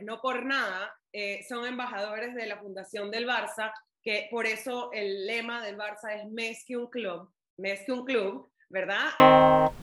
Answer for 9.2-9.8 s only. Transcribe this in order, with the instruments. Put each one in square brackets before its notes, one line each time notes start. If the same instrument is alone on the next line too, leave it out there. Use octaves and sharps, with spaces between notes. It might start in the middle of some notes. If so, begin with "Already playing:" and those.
Already playing: [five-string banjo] D#3 C4